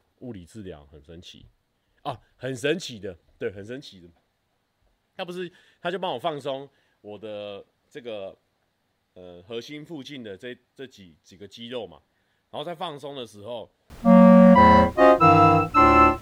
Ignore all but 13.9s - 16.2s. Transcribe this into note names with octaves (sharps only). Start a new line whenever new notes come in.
F#3 A#3
E2 A2 F#3 A3 C5 B5
C#4 F4 F#4 C5 D#5
G2 D#3 E3 E4 F5 E6
D2 A2 D4 F4 C6 E6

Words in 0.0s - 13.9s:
物理治疗很神奇啊，很神奇的，对，很神奇的。他不是，他就帮我放松我的这个呃核心附近的这这几几个肌肉嘛，然后在放松的时候，